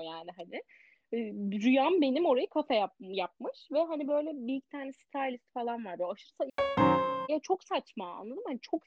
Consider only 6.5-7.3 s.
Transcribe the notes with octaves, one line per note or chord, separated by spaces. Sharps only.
C#5
F#2 D#3 F#3 C5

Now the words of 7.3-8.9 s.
ya çok saçma anladın mı? Hani çok